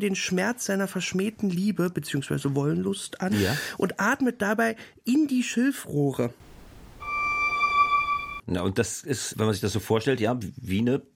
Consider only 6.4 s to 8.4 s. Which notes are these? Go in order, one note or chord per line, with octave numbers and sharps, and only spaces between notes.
D6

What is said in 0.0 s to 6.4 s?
den Schmerz seiner verschmähten Liebe bzw. Wollenlust an ja. und atmet dabei in die Schilfrohre.